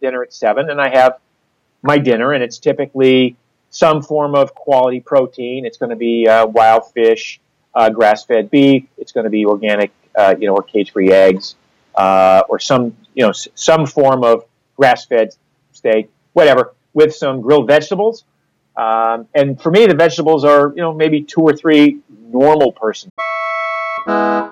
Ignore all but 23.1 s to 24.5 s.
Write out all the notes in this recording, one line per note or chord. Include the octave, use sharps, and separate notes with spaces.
E5 C#6
G#3 B3 E4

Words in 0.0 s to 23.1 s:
dinner at seven, and I have my dinner, and it's typically some form of quality protein. It's going to be uh, wild fish, uh, grass-fed beef. It's going to be organic, uh, you know, or cage-free eggs, uh, or some, you know, s- some form of grass-fed steak, whatever, with some grilled vegetables. Um, and for me, the vegetables are, you know, maybe two or three normal person